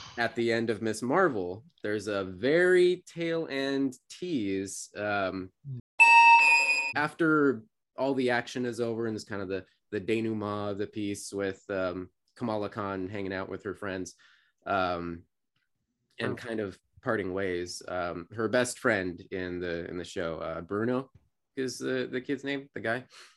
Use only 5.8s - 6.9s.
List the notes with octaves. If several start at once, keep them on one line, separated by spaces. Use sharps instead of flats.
A#5 E7
D#7